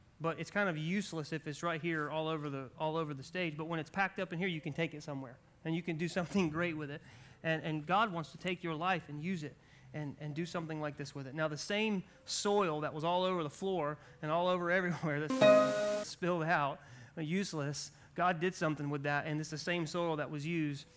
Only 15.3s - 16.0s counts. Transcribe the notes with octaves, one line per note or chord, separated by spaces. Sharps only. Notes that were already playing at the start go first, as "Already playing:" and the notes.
Already playing: C4
G#3 D#5